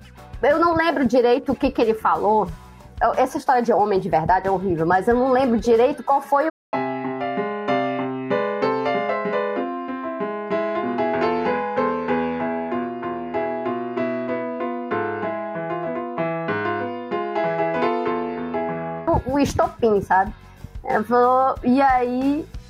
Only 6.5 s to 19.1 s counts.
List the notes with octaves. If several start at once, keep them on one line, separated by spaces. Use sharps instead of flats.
C3 E5 G#5
C3
D5 F5
G#3
C3 D5 F5
C3
G#3 B4 D5
C3 A4 C5
D5 F5
G#3
C5 E5
G#3
B4 D5
C4 F4
C4
E4
G#3
G#3 E4
F4
B2
E4 G#4
E2
F4 A4
G#3 G#4 B4
E2 A4 C5
E2 G#4 B4
E2 E4 G#4
B2 F4
E2 F4
B2 E4 G#4
B2 F4
B2 E4
B3 E4
B3 F4
G#2 F4 A4
G#3 E4 G#4
E3
F4
B3 E4
F4
E3 E4
G#2
F4
B3
G#3 F4
E4 G#4
E3
E4 G#4
B3 B4
F4 A4
E2 F4 A4
E2
E4 G#4
E3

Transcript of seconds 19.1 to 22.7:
o, o estopim, sabe? Ele falou, e aí